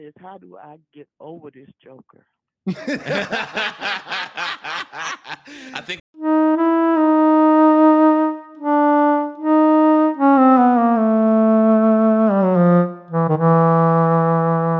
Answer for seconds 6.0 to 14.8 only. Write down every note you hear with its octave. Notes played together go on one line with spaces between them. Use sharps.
D#4
E4
D#4
D4
D#4
C#4
C4
B3
A#3
A3
G3
F#3
F3
E3
D#3
E3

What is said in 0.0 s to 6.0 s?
is, how do I get over this Joker? I think